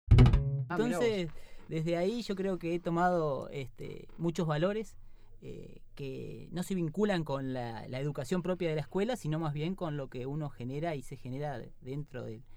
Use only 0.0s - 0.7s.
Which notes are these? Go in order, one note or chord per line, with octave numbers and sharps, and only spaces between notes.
A#2
B2
D#3
C#3